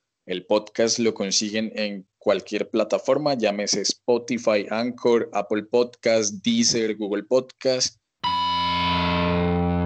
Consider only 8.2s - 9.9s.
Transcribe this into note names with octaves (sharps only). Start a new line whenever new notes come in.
F2 B5